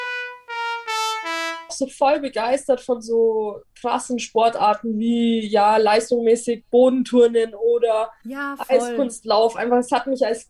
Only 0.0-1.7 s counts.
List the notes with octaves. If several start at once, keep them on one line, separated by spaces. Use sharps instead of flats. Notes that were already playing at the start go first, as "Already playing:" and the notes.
Already playing: B4
A#4
A4
E4